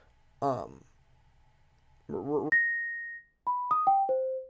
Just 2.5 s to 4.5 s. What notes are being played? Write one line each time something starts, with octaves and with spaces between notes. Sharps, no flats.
A#6
B5
D#6
G5
C5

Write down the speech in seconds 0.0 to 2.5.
um re-